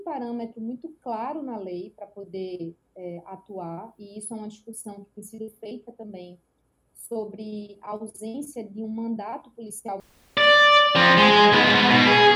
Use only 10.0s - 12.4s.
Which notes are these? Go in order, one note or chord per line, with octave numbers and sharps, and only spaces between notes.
D5
F3 C4
G#3
G#2 B3
B2
G#4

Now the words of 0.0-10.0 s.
parâmetro muito claro na lei para poder é, atuar, e isso é uma discussão que tem sido feita também sobre a ausência de um mandato policial